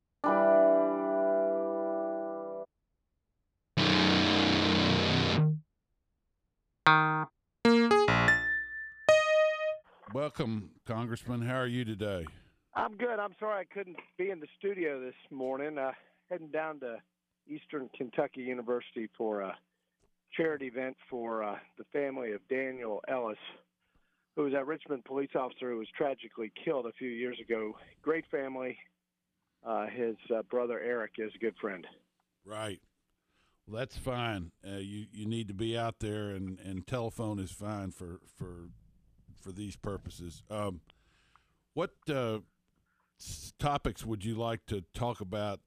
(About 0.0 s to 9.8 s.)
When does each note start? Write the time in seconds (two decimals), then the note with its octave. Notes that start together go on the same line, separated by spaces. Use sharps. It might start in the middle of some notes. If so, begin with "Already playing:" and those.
0.24 E3 G3 D4
3.77 F#2 D#3
6.87 D#3
7.65 A#3
7.91 G#4
8.08 A#1
8.28 A6
9.09 D#5